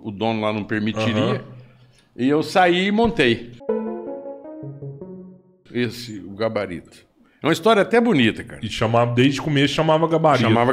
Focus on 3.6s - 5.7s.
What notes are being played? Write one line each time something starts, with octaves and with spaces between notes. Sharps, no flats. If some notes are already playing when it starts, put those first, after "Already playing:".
Already playing: C#4
A3 A4 B4
F4
C#4
C#4
D#4
C#3
C#3
F#3